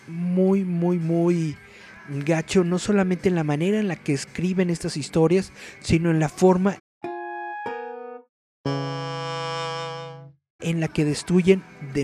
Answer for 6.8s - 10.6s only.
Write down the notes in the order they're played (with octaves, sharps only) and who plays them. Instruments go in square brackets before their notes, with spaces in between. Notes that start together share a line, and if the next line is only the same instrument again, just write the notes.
[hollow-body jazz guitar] F4 [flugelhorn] G#5
[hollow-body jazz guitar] B3 A#4
[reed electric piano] C#3 [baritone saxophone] E3